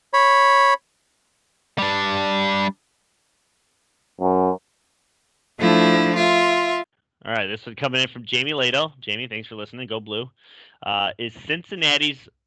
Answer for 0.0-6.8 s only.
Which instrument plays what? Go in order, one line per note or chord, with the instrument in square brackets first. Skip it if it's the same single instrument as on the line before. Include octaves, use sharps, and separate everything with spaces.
[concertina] C#5 B5
[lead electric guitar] G3 D4
[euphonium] F#2
[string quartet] F3 A3 D4 E4
F4 E5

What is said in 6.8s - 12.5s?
All right, this one coming in from Jamie Lato. Jamie, thanks for listening. Go blue. Uh, is Cincinnati's